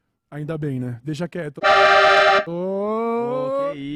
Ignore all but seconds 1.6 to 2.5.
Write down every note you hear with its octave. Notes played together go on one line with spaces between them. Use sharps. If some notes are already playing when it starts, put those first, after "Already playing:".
G4 D5 D#5 F5 G5 E6